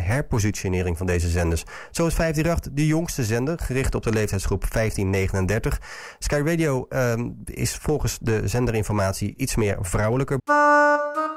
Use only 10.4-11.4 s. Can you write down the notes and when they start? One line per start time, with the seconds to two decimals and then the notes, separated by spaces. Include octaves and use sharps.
10.48 D4
11.16 D#4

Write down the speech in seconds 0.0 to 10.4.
herpositionering van deze zenders. Zo is 538 de jongste zender, gericht op de leeftijdsgroep 1539. Sky Radio uh, is volgens de zenderinformatie iets meer vrouwelijker